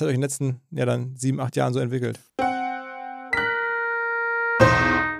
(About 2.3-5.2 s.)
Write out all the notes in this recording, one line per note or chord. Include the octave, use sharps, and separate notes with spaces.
C4 F#5
A#4 F#6 B6
B1 E2 D#4 C5